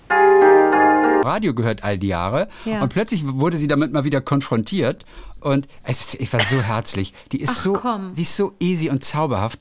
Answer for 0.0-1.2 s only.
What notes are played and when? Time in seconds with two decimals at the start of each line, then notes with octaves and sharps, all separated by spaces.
0.10 G3 F4 G#4
0.41 D#3 D#4 G4
0.72 G#2 F4 G#4
1.03 A#3 G4 A#4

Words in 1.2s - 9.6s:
Radio gehört all die Jahre. Ja. Und plötzlich wurde sie damit mal wieder konfrontiert. Und es, ich war so herzlich. Die ist Ach, so, komm. sie ist so easy und zauberhaft.